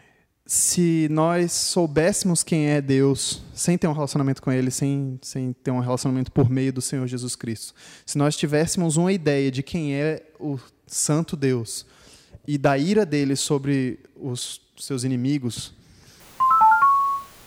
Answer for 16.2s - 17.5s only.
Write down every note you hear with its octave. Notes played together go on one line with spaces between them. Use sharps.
C6
E6
A5
F6
C#6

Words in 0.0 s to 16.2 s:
se nós soubéssemos quem é Deus, sem ter um relacionamento com Ele, sem, sem ter um relacionamento por meio do Senhor Jesus Cristo, se nós tivéssemos uma ideia de quem é o Santo Deus e da ira dele sobre os seus inimigos,